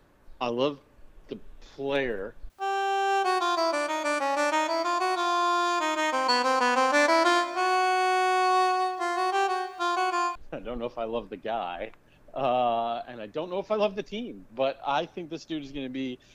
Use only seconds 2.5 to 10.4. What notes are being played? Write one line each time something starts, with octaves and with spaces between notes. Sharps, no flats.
G4
F#4
F4
E4
D4
D#4
D4
C#4
D4
D#4
E4
F4
F#4
F4
D#4
D#4
C4
B3
C4
B3
C4
D4
E4
F4
F#4
F4
F#4
G4
F#4
F4
F#4
F4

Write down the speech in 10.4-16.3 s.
I don't know if I love the guy, uh, and I don't know if I love the team. But I think this dude is going to be